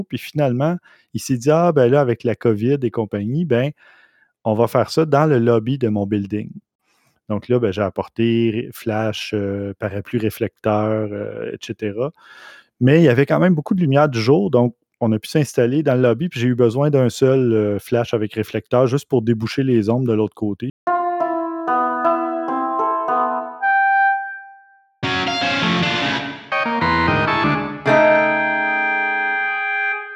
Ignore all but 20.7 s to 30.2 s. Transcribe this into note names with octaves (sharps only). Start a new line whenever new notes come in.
F4
E4
B3
E4
C4
A4
B3
G5
F#3 C#4
F5
C#4 C5
F3 A3
D4 F4
D2 C#3
C#5 D#5 G5
A#3
E2 B4 A#5 C6
D2 G#2 A#4 D#5 G5
E4 G#4 A5 C#6
D2 G#3 D4
C#3 A3 D#4 G#4 G5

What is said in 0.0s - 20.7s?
Puis finalement, il s'est dit, ah, ben là, avec la COVID et compagnie, ben, on va faire ça dans le lobby de mon building. Donc là, ben, j'ai apporté flash, euh, parapluie réflecteur, euh, etc. Mais il y avait quand même beaucoup de lumière du jour, donc on a pu s'installer dans le lobby, puis j'ai eu besoin d'un seul euh, flash avec réflecteur juste pour déboucher les ombres de l'autre côté.